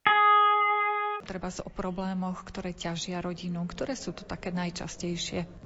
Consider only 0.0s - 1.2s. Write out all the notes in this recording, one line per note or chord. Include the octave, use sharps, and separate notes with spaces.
G#4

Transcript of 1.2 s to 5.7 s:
treba o problémoch, ktoré ťažia rodinu, ktoré sú tu také najčastejšie?